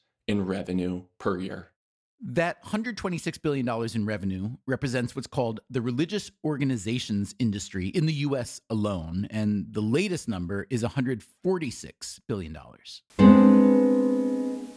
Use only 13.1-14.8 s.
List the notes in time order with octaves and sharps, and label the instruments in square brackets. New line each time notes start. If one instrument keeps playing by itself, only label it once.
[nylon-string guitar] G#3 B3 C4 D4 B4 C5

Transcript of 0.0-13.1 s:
in revenue per year. That $126 billion in revenue represents what's called the religious organizations industry in the US alone. And the latest number is $146 billion.